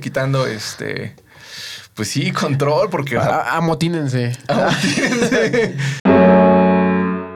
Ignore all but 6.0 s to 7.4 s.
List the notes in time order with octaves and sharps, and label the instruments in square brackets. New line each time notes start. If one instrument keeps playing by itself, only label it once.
[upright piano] F#2 F#3 A3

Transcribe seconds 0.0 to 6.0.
quitando este. Pues sí, control, porque. Ah, Amotínense. Amotínense.